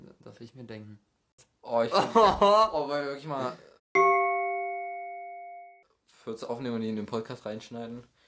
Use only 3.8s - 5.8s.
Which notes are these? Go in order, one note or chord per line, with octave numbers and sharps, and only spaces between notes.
G4 F5 C7 C#7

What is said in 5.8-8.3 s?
Furz aufnehmen und die in den Podcast reinschneiden?